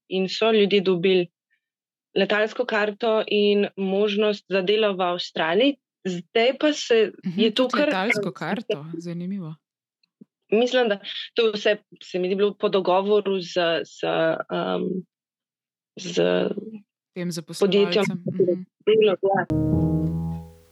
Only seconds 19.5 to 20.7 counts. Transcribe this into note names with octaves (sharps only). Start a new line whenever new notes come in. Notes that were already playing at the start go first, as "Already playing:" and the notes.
Already playing: E1 D#3
E2